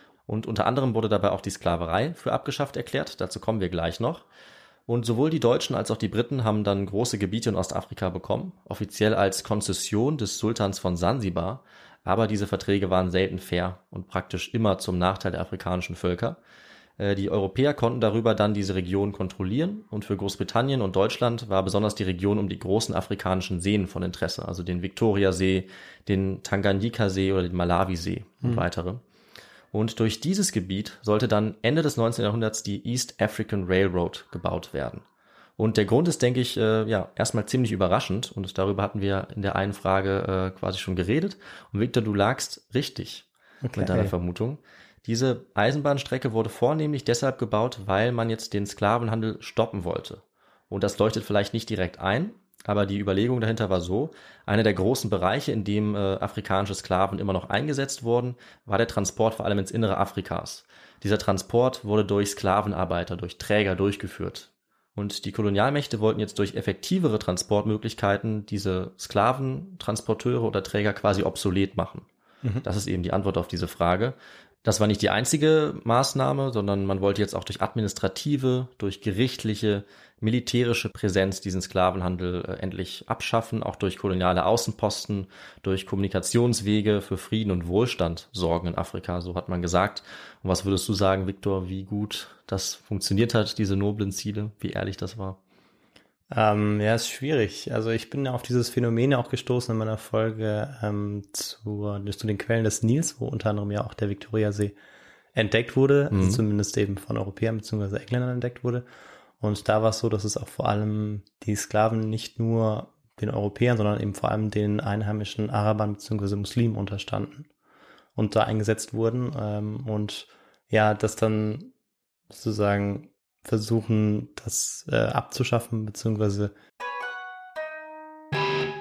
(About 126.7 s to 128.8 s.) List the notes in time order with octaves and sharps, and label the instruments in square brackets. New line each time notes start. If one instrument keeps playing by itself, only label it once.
[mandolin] B4 C#5 G#5
F#5 C#6
D#4
[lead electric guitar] D2 G4 [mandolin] G#5 A5 B5
[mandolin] G#5